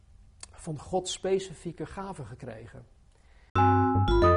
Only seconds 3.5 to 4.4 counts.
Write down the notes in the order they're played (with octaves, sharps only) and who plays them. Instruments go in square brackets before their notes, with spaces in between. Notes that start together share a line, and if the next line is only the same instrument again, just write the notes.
[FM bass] G2 [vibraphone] C4 F#4 [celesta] G#5 E6
[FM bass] G2
[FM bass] G#1 [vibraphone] F4 B5
[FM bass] F2 [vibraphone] A4 [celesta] D#5 D#6